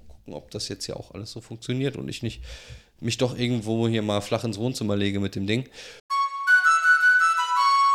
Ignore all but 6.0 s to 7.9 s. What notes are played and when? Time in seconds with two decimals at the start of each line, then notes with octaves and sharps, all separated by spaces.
6.10 C#6
6.47 F#6
6.65 E6
6.84 F#6
7.01 F#6
7.20 E6
7.38 B5
7.56 C#6